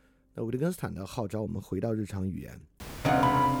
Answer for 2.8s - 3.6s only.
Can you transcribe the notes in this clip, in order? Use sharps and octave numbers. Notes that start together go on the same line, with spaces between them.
E1 C#3 C4 D4 D#5 F5 F#5
C3 B5